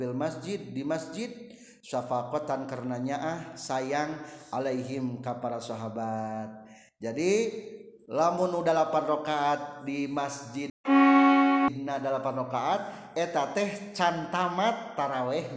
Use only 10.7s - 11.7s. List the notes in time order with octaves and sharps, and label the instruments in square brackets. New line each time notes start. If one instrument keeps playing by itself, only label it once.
[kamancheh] C#4 F#4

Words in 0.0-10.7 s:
fil masjid di masjid syafakotan karenanya ah sayang alaihim ka para sahabat. Jadi lamun udah 8 rakaat di masjid